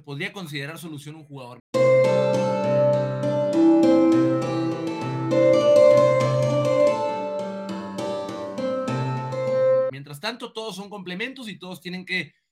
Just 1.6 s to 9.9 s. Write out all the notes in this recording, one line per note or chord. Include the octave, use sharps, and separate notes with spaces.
C3 C5
G3 A4
D4 A4
C3
G3
D4
E3
C4
C3
E3 G4
E3
A4
C3
D4 C5
D5
D4
C5
C3
C5
C3 D5
D5
D4
C5
D4
A4
G3
G3
G2
G2 G4
G2
C4
C3 A4
C3
C5
C4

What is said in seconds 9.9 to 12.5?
Mientras tanto, todos son complementos y todos tienen que